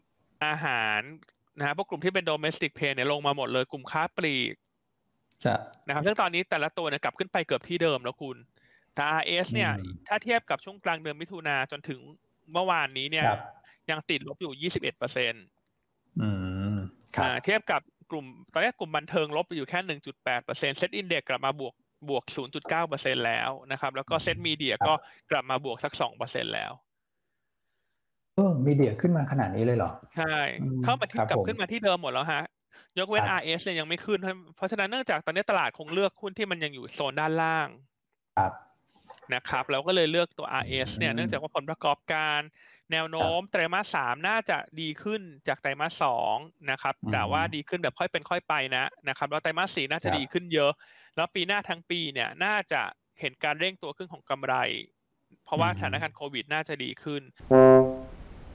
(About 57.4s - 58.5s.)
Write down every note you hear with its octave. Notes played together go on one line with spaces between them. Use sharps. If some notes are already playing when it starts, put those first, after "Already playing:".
C3